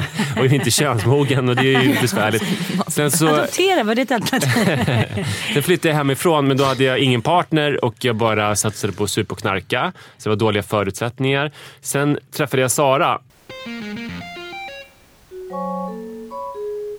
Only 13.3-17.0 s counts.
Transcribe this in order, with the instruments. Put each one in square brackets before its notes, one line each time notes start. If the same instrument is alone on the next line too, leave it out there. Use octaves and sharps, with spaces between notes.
[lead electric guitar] C5
A#3
G#3
A#3
F2
F5
F4
G5
C#5
[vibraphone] F#4
F#3 C5 C#5 G#5 C#6
A#3 A4
C#5 B5 C#6
G#4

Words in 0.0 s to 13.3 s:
och inte könsmogen och det är ju besvärligt. Sen så... adoptera, var det ett alternativ? Sen flyttade jag hemifrån, men då hade jag ingen partner och jag bara satsade på att supa och knarka. Så det var dåliga förutsättningar. Sen träffade jag Sara.